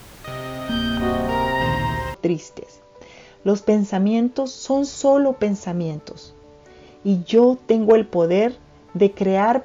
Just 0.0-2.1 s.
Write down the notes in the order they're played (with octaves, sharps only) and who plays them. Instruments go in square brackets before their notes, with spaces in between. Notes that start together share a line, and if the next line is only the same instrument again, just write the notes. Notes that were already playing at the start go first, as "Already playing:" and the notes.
[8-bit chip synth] C3 D#5
[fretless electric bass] D1 A#3 [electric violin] G6
[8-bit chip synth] G2 [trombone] C3 [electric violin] F#4 D#5
[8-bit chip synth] A#4 [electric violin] A#5
[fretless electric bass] A1 A#2 D#3 [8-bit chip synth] D2 C5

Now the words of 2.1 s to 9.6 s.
tristes. Los pensamientos son solo pensamientos y yo tengo el poder de crear